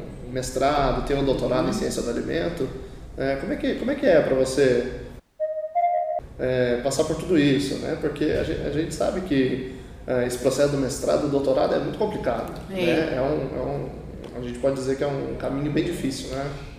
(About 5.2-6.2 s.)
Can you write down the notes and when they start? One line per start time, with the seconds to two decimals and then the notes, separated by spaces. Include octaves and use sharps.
5.40 D#5
5.75 F5
5.92 D#5